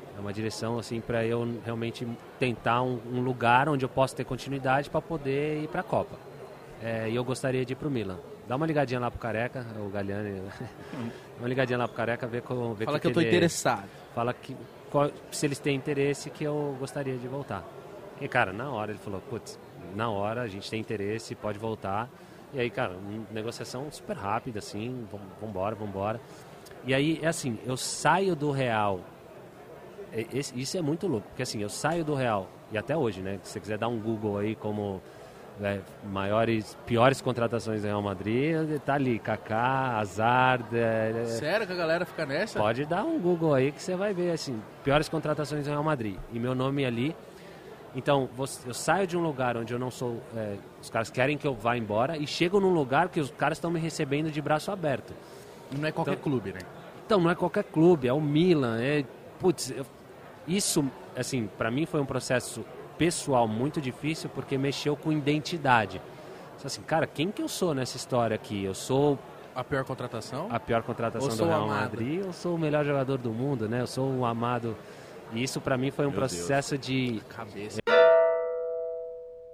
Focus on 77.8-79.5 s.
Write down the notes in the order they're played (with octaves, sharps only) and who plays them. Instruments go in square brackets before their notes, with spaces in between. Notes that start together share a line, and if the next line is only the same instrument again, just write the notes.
[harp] A#4 B4 D5 E5